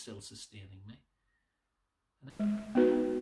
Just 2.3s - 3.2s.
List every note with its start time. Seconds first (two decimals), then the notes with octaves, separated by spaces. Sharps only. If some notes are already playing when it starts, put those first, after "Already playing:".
2.40 G#3
2.75 B3 D#4 F#4 B4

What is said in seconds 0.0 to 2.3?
still sustaining me. And